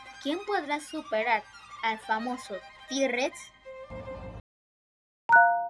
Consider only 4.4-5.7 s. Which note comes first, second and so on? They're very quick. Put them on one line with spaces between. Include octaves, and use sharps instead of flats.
A#5 F#6 F5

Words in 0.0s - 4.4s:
¿quién podrá superar al famoso T-Rex?